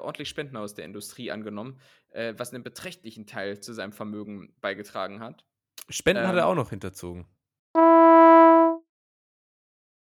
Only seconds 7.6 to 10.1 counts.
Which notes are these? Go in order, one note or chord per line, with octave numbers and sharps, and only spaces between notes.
E4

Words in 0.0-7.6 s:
ordentlich Spenden aus der Industrie angenommen, äh, was einen beträchtlichen Teil zu seinem Vermögen beigetragen hat. Spenden hat Ähm, er auch noch hinterzogen.